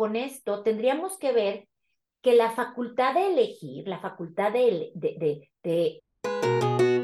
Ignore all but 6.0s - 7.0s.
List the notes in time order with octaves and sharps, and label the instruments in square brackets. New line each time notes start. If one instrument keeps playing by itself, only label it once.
[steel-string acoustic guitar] G#3 B4
B2 A#4
B2 G#4
B3 F#4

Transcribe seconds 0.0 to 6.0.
con esto, tendríamos que ver que la facultad de elegir, la facultad de, de,